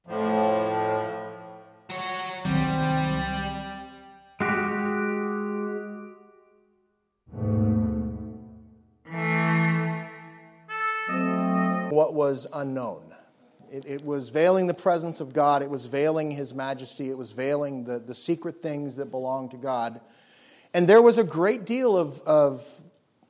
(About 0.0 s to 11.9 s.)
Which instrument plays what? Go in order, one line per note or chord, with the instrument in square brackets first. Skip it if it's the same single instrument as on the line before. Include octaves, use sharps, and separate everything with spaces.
[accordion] F2 A2 F3
[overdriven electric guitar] F#3 C#5
[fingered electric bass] C2 D#3 F#3 [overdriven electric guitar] G3 [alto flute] C4
[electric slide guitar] G#3 F#4 G4
[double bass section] D#2 G#2 B2 A3 B3
[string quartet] E3 A3
[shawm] A4
[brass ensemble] F#3 A3 C4 [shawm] D#5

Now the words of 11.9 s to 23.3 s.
what was unknown. It, it, was veiling the presence of God, it was veiling His majesty, it was veiling the, the secret things that belong to God. And there was a great deal of, of